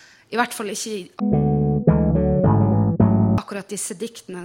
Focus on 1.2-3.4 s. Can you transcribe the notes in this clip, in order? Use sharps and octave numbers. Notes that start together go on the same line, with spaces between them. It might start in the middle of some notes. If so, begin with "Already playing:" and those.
Already playing: G#3 B3
D2 D3
D2 D3 E3 G#3
D3 F#3
A1 G#2 D3
F#3
E3
A1 G#2 F#3 A3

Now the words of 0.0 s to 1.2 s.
i hvert fall ikke